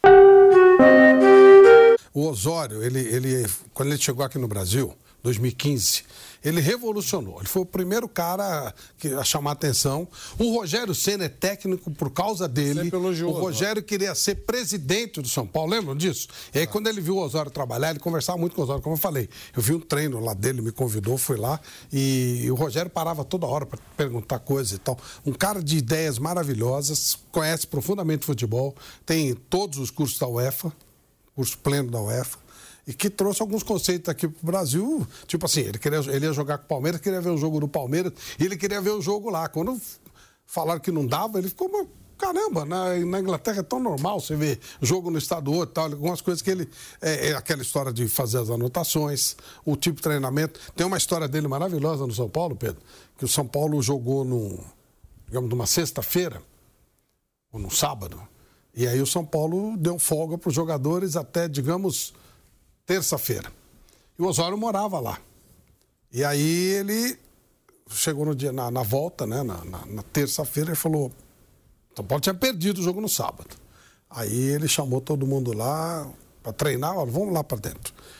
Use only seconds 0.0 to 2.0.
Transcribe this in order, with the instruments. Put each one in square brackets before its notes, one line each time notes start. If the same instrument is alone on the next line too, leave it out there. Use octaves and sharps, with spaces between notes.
[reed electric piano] G4 F#5
[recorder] F#4
[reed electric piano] C4 [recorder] D#5
[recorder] G4
A#4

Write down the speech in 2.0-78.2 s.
o Osório, ele, ele, quando ele chegou aqui no Brasil, 2015, ele revolucionou. Ele foi o primeiro cara que, a chamar a atenção. O Rogério Senna é técnico por causa dele. Sempre elogiou o Rogério queria ser presidente do São Paulo, lembram disso? E aí, quando ele viu o Osório trabalhar, ele conversava muito com o Osório, como eu falei. Eu vi um treino lá dele, me convidou, fui lá, e, e o Rogério parava toda hora para perguntar coisas e tal. Um cara de ideias maravilhosas, conhece profundamente futebol, tem todos os cursos da UEFA, curso pleno da UEFA, e que trouxe alguns conceitos aqui pro Brasil, tipo assim, ele, queria, ele ia jogar com o Palmeiras, queria ver o jogo do Palmeiras, e ele queria ver o jogo lá. Quando falaram que não dava, ele ficou, caramba, na, na Inglaterra é tão normal você ver jogo no estado do outro tal, algumas coisas que ele. É, é aquela história de fazer as anotações, o tipo de treinamento. Tem uma história dele maravilhosa no São Paulo, Pedro, que o São Paulo jogou num, digamos, numa sexta-feira, ou no sábado. E aí o São Paulo deu folga para os jogadores até, digamos, terça-feira. E o Osório morava lá. E aí ele chegou no dia, na, na volta, né, na, na- na terça-feira, e falou: São Paulo tinha perdido o jogo no sábado. Aí ele chamou todo mundo lá para treinar, olha, vamos lá para dentro.